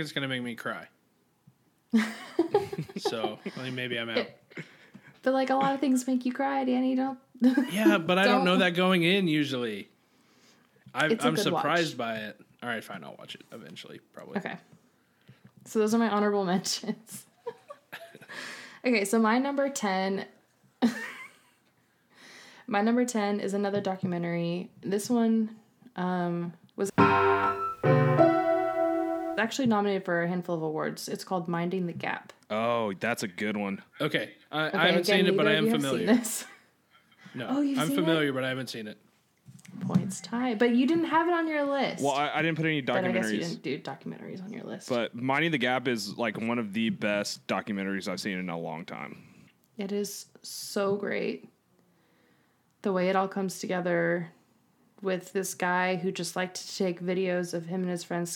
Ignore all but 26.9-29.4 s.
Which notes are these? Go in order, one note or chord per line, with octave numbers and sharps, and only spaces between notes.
G2 G4 A#5 C6 E6 D#7
E6
B2 D3 C4
E4 F#4 E5